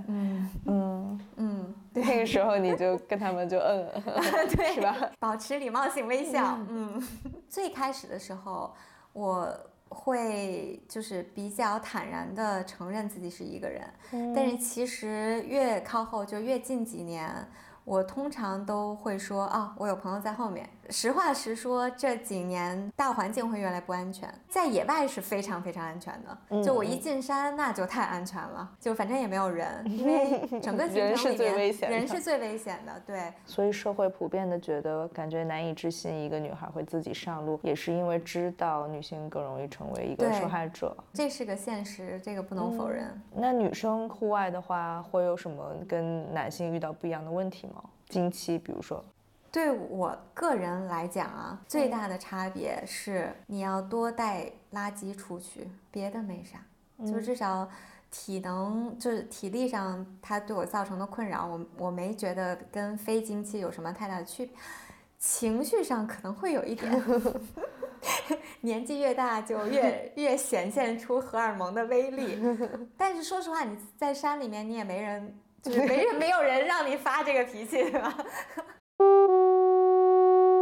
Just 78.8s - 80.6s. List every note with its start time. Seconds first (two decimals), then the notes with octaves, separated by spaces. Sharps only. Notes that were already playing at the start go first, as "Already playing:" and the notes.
79.00 G4
79.28 F#4